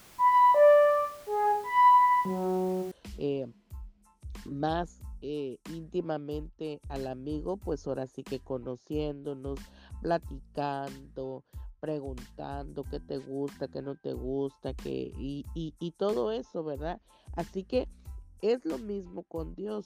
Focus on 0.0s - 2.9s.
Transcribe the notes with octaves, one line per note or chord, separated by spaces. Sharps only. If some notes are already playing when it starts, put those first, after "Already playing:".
B5
D5
G#4
B5
F#3